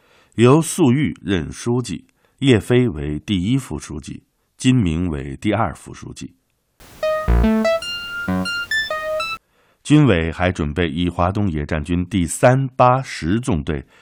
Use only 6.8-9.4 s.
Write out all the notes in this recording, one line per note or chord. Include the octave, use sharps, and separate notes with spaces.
D#5
A#1
A3
E5
F6
F#2
F6
A6
D#5
E6